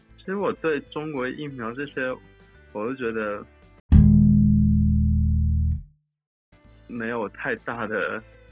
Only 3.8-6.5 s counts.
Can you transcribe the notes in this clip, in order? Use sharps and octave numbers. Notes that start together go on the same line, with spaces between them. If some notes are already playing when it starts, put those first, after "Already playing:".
D#1 G#3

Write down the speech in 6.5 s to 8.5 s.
没有太大的